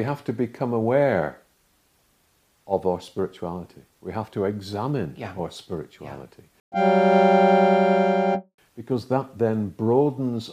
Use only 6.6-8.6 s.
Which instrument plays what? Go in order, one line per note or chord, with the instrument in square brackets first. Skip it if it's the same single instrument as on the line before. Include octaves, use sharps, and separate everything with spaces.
[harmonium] F#3 G3 F5 G5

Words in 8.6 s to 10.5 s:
because that then broadens